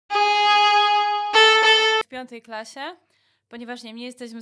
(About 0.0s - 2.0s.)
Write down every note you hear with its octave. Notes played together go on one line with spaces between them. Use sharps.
G#4
A4
A4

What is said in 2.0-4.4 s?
w piątej klasie, ponieważ nie, nie jesteśmy